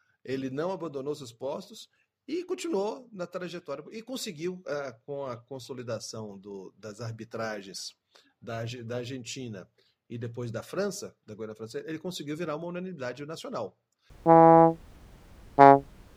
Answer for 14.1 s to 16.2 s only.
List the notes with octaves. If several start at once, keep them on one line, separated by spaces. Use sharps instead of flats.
E3
C#3